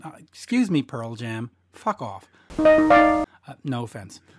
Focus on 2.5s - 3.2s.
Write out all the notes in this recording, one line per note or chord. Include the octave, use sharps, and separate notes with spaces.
D#4
D#5
D#4
D5 F5
D#4